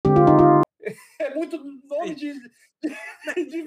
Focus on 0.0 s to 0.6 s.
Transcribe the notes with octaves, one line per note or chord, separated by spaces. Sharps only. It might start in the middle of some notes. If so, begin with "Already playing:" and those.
D3 G#3 C4 G4
F4
D#4
F4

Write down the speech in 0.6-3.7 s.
É muito nome de, de, de vilão.